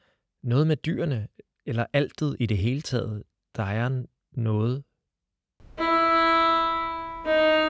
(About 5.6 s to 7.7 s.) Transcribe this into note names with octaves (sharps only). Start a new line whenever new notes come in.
E4
D#4